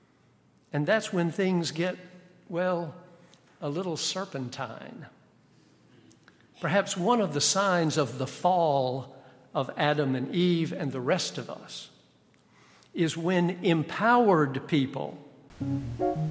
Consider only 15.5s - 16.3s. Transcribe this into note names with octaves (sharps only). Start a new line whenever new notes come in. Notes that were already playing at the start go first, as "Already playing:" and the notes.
G2 C3 C#4
D2 A#2
D#4 F#4 C#5 F5
D#3